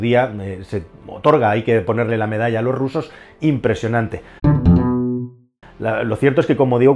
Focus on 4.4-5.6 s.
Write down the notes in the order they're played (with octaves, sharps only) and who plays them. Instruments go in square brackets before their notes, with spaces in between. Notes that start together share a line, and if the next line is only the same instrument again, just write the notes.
[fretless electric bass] D3
B2
F2
B2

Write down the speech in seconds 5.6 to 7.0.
lo cierto es que, como digo,